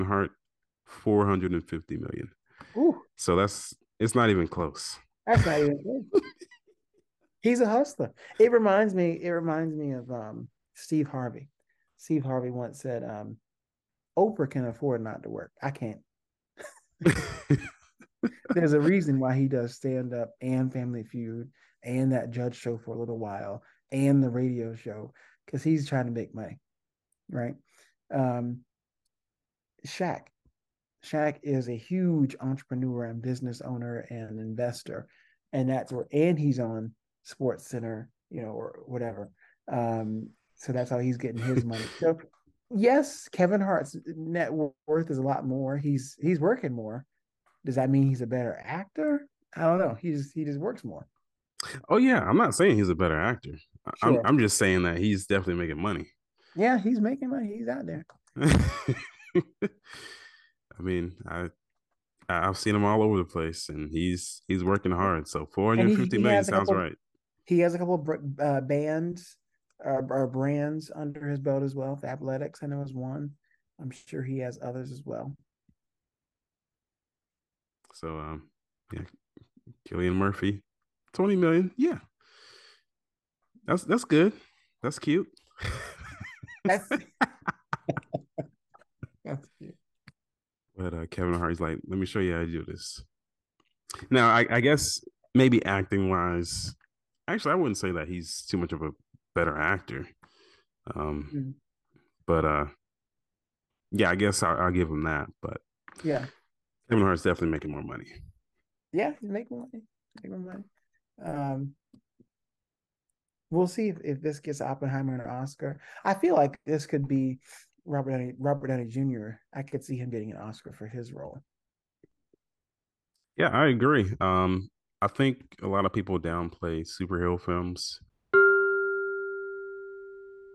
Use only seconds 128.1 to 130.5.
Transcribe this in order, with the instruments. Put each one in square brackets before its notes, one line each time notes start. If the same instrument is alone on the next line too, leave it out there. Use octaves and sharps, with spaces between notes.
[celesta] G4 F6